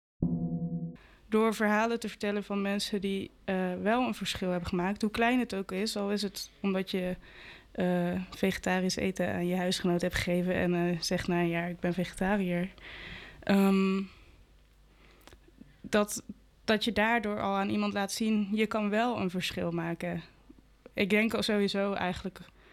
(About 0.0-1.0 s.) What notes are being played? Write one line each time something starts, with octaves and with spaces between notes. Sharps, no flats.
E3 F3 B3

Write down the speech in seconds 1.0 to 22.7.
Door verhalen te vertellen van mensen die eh, wel een verschil hebben gemaakt, hoe klein het ook is, al is het omdat je eh, vegetarisch eten aan je huisgenoot hebt gegeven en eh, zegt: Nou ja, ik ben vegetariër. Ehm, dat, dat je daardoor al aan iemand laat zien: je kan wel een verschil maken. Ik denk al sowieso eigenlijk